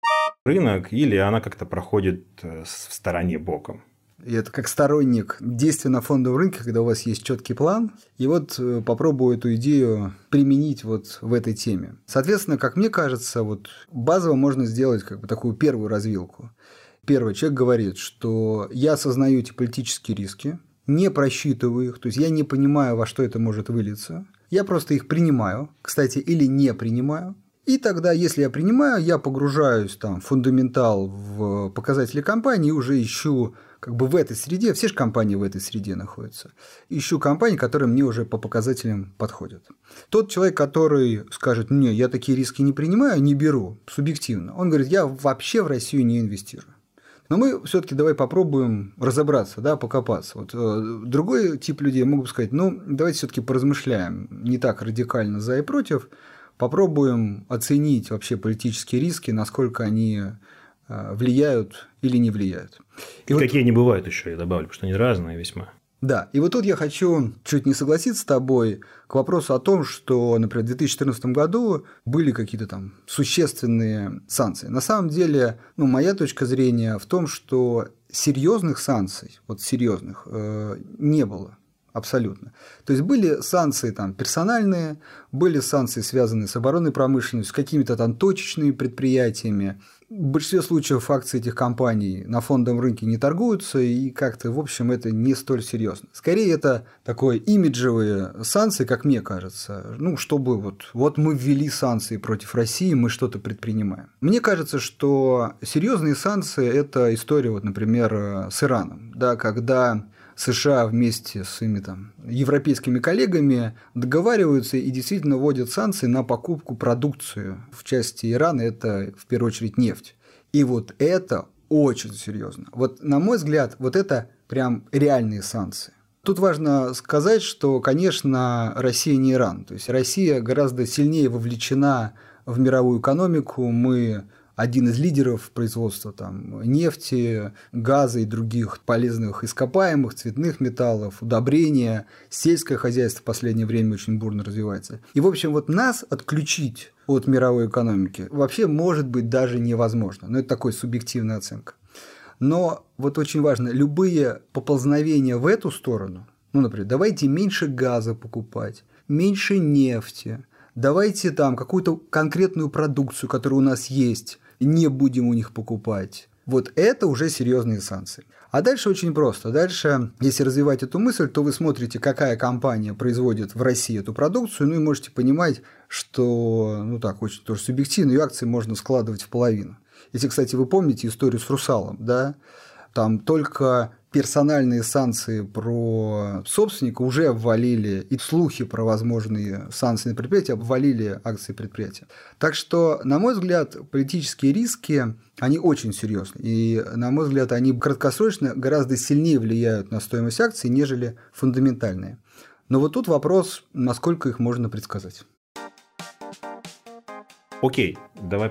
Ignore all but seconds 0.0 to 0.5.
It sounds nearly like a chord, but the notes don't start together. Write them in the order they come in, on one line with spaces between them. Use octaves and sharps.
A#5 D6 D#5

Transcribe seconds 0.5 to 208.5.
рынок, или она как-то проходит э, в стороне боком? И это как сторонник действия на фондовом рынке, когда у вас есть четкий план. И вот э, попробую эту идею применить вот в этой теме. Соответственно, как мне кажется, вот базово можно сделать как бы такую первую развилку. Первый человек говорит, что я осознаю эти политические риски, не просчитываю их, то есть я не понимаю, во что это может вылиться. Я просто их принимаю, кстати, или не принимаю. И тогда, если я принимаю, я погружаюсь там в фундаментал, в показатели компании и уже ищу как бы в этой среде, все же компании в этой среде находятся, ищу компании, которые мне уже по показателям подходят. Тот человек, который скажет, не, я такие риски не принимаю, не беру, субъективно, он говорит, я вообще в Россию не инвестирую. Но мы все-таки давай попробуем разобраться, да, покопаться. Вот э, другой тип людей могут сказать, ну, давайте все-таки поразмышляем, не так радикально за и против, попробуем оценить вообще политические риски, насколько они э, влияют или не влияют. И, и вот... какие они бывают еще, я добавлю, потому что они разные весьма. Да, и вот тут я хочу чуть не согласиться с тобой к вопросу о том, что, например, в 2014 году были какие-то там существенные санкции. На самом деле, ну, моя точка зрения в том, что серьезных санкций, вот серьезных, э, не было. Абсолютно. То есть были санкции там персональные, были санкции, связанные с оборонной промышленностью, с какими-то там точечными предприятиями. В большинстве случаев акции этих компаний на фондовом рынке не торгуются, и как-то, в общем, это не столь серьезно. Скорее, это такое имиджевые санкции, как мне кажется, ну, чтобы вот, вот мы ввели санкции против России, мы что-то предпринимаем. Мне кажется, что серьезные санкции– это история, вот, например, с Ираном, да, когда США вместе с своими там, европейскими коллегами договариваются и действительно вводят санкции на покупку продукции. В части Ирана это в первую очередь нефть. И вот это очень серьезно. Вот на мой взгляд, вот это прям реальные санкции. Тут важно сказать, что, конечно, Россия не Иран. То есть Россия гораздо сильнее вовлечена в мировую экономику. Мы один из лидеров производства там, нефти, газа и других полезных ископаемых, цветных металлов, удобрения, сельское хозяйство в последнее время очень бурно развивается. И, в общем, вот нас отключить от мировой экономики вообще может быть даже невозможно. Но это такая субъективная оценка. Но вот очень важно, любые поползновения в эту сторону, ну, например, давайте меньше газа покупать, меньше нефти, давайте там какую-то конкретную продукцию, которая у нас есть, не будем у них покупать. Вот это уже серьезные санкции. А дальше очень просто. Дальше, если развивать эту мысль, то вы смотрите, какая компания производит в России эту продукцию, ну и можете понимать, что, ну так, очень тоже субъективно, ее акции можно складывать в половину. Если, кстати, вы помните историю с Русалом, да, там только персональные санкции про собственника уже обвалили, и слухи про возможные санкции на предприятие обвалили акции предприятия. Так что, на мой взгляд, политические риски, они очень серьезны. И, на мой взгляд, они краткосрочно гораздо сильнее влияют на стоимость акций, нежели фундаментальные. Но вот тут вопрос, насколько их можно предсказать. Окей, давай